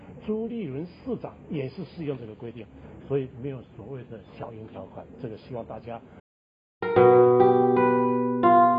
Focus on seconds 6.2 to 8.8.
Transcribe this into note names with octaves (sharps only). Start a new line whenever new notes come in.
A#4
B2
G4
B4
F4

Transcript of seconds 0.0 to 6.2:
朱立伦市长也是适用这个规定，所以没有所谓的小英条款，这个希望大家。